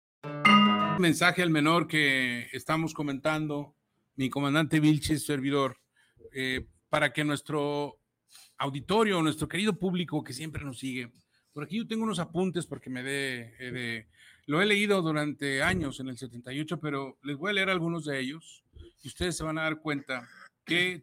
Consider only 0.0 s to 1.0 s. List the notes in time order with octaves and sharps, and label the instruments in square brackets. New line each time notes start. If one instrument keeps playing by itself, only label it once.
[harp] D3
[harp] G#3 B4 [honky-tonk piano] D#6 C7 F7
[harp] G#2
D#3 E3